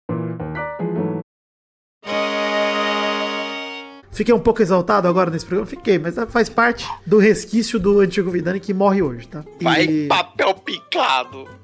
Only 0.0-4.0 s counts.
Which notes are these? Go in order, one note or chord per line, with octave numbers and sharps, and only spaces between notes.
A#2 E3
D#2
D5 A#5 D6 F#6 B6
E3 F3 G#3 G#4
G#2 E3 F#3 A3
G#3 C#4 A#4 D#5 F#5